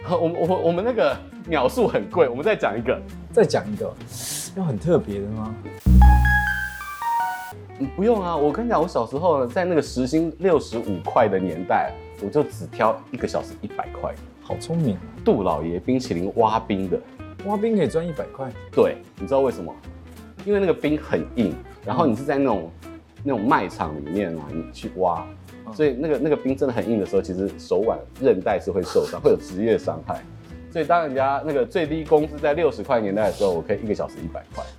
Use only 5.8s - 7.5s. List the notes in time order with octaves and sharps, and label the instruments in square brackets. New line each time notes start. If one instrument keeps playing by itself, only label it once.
[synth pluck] B1
G#5
G#6
G6
D6
A#5
F#5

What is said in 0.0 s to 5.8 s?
我我我们那个秒数很贵，我们再讲一个，再讲一个，要很特别的吗？